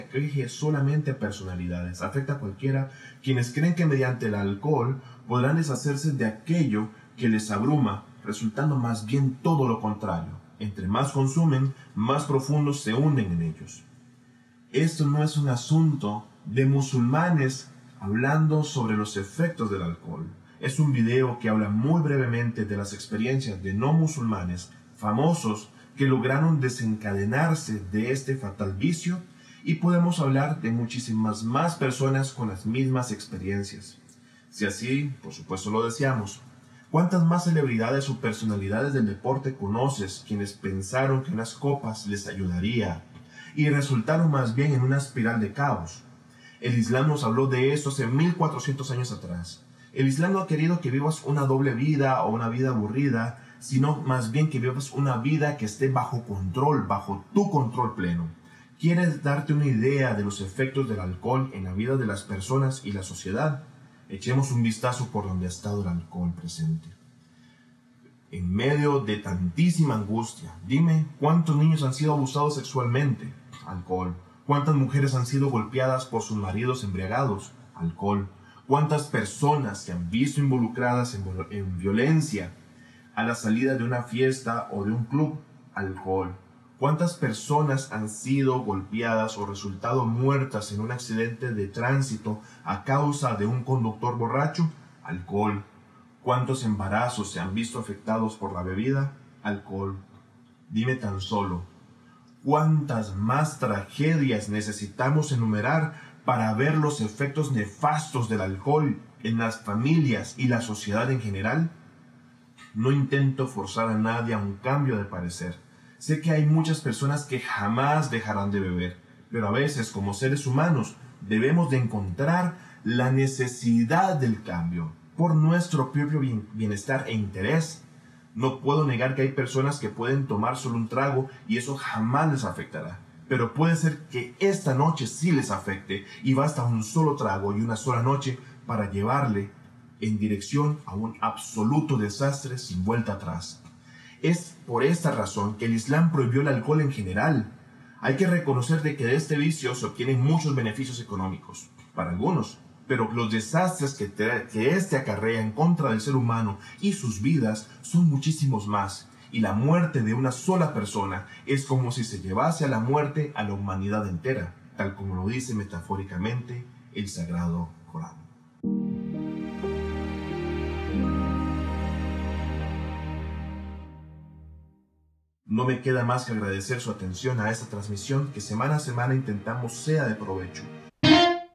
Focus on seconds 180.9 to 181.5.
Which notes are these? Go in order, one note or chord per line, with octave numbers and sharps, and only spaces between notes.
D#4
F4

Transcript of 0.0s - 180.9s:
aqueje solamente a personalidades, afecta a cualquiera quienes creen que mediante el alcohol podrán deshacerse de aquello que les abruma, resultando más bien todo lo contrario. Entre más consumen, más profundos se hunden en ellos. Esto no es un asunto de musulmanes hablando sobre los efectos del alcohol. Es un video que habla muy brevemente de las experiencias de no musulmanes famosos que lograron desencadenarse de este fatal vicio y podemos hablar de muchísimas más personas con las mismas experiencias. Si así, por supuesto lo deseamos, ¿cuántas más celebridades o personalidades del deporte conoces quienes pensaron que unas copas les ayudaría y resultaron más bien en una espiral de caos? El Islam nos habló de esto hace 1400 años atrás. El Islam no ha querido que vivas una doble vida o una vida aburrida, sino más bien que vivas una vida que esté bajo control, bajo tu control pleno. ¿Quieres darte una idea de los efectos del alcohol en la vida de las personas y la sociedad? Echemos un vistazo por donde ha estado el alcohol presente. En medio de tantísima angustia, dime cuántos niños han sido abusados sexualmente. Alcohol. ¿Cuántas mujeres han sido golpeadas por sus maridos embriagados? Alcohol. ¿Cuántas personas se han visto involucradas en, en violencia a la salida de una fiesta o de un club, alcohol. ¿Cuántas personas han sido golpeadas o resultado muertas en un accidente de tránsito a causa de un conductor borracho? Alcohol. ¿Cuántos embarazos se han visto afectados por la bebida? Alcohol. Dime tan solo, ¿cuántas más tragedias necesitamos enumerar para ver los efectos nefastos del alcohol en las familias y la sociedad en general? No intento forzar a nadie a un cambio de parecer. Sé que hay muchas personas que jamás dejarán de beber, pero a veces como seres humanos debemos de encontrar la necesidad del cambio por nuestro propio bienestar e interés. No puedo negar que hay personas que pueden tomar solo un trago y eso jamás les afectará. pero puede ser que esta noche sí les afecte y basta un solo trago y una sola noche para llevarle en dirección a un absoluto desastre sin vuelta atrás. Es por esta razón que el Islam prohibió el alcohol en general. Hay que reconocer de que de este vicio se obtienen muchos beneficios económicos, para algunos, pero los desastres que, que este acarrea en contra del ser humano y sus vidas son muchísimos más, y la muerte de una sola persona es como si se llevase a la muerte a la humanidad entera, tal como lo dice metafóricamente el Sagrado Corán. No me queda más que agradecer su atención a esta transmisión que semana a semana intentamos sea de provecho.